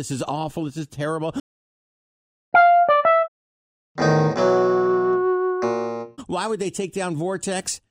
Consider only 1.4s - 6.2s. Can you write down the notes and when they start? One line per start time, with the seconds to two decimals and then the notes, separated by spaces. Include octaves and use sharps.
2.54 F5
2.89 D5
3.05 E5
3.98 E2 A2 D#3 D#4
4.36 B1 E3 F#3 F#4
5.62 A#2